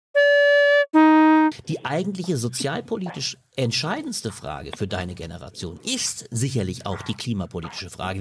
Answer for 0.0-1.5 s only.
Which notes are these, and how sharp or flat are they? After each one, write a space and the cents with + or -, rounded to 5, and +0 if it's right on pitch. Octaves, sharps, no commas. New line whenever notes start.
D5 -35
D#4 +10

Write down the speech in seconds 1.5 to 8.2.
die eigentliche sozialpolitisch entscheidendste Frage für deine Generation ist sicherlich auch die klimapolitische Frage.